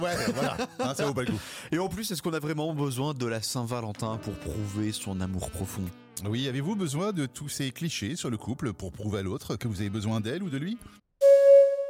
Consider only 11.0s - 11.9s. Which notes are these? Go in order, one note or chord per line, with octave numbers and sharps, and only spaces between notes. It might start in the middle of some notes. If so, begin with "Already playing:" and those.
C#5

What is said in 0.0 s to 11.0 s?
Ouais, voilà. Hein, ça vaut pas le coup. Et en plus, est-ce qu'on a vraiment besoin de la Saint-Valentin pour prouver son amour profond? Oui, avez-vous besoin de tous ces clichés sur le couple pour prouver à l'autre que vous avez besoin d'elle ou de lui?